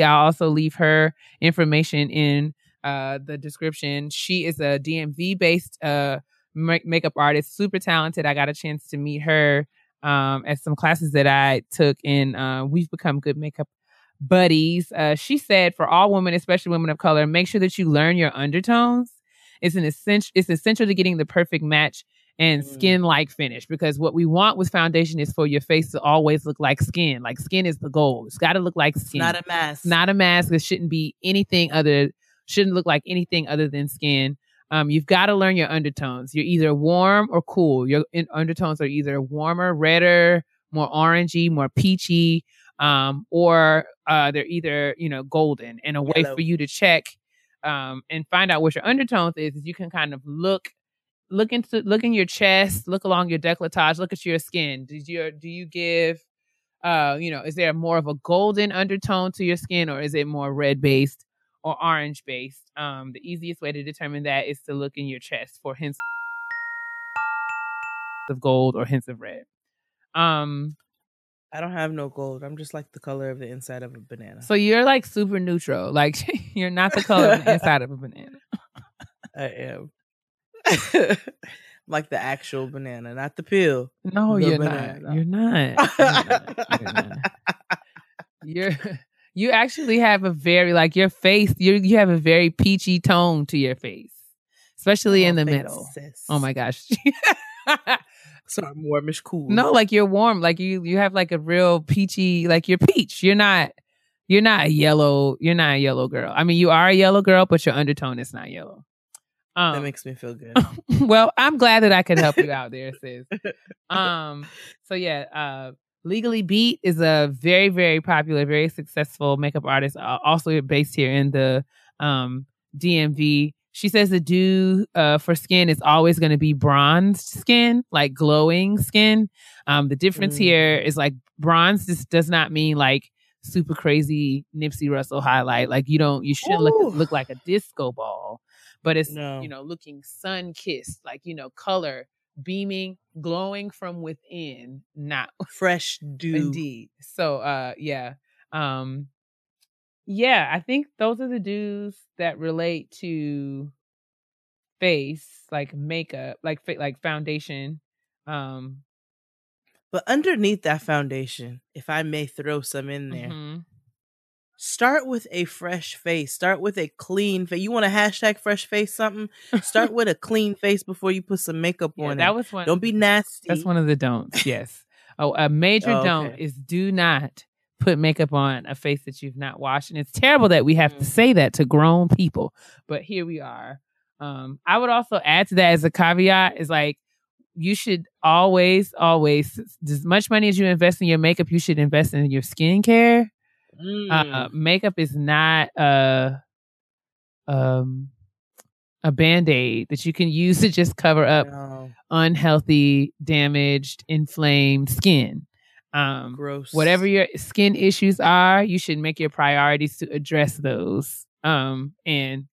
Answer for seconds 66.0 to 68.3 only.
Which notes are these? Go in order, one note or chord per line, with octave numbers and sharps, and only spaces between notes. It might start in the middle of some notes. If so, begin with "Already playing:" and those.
Already playing: A#5 F6
A#6
A5 D6 F6 E7
E7
E7